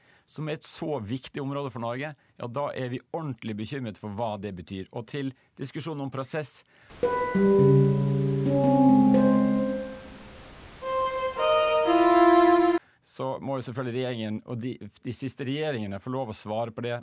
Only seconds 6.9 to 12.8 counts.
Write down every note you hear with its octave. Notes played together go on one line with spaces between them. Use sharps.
B4
G3
C#3
C#4
C4
G#3
C5
C5
A#4 D#5
E4 F4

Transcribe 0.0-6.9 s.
som er et så viktig område for Norge, ja, da er vi ordentlig bekymret for hva det betyr. Og til diskusjonen om prosess